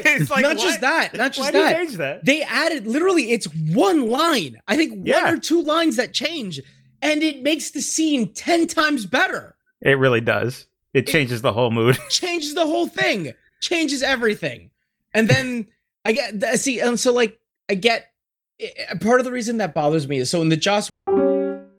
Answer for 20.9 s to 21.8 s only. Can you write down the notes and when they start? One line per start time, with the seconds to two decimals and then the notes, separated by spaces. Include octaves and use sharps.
21.07 G4
21.12 G3
21.17 C#4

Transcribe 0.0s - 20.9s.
It's like, not what? just that. Not why just that. change that? They added literally. It's one line. I think Yeah. one or two lines that change, and it makes the scene ten times better. It really does. It changes the whole mood. changes the whole thing, changes everything. And then I get th- see, and so like I get eh, eh, i- part of the reason that bothers me is so in the Joss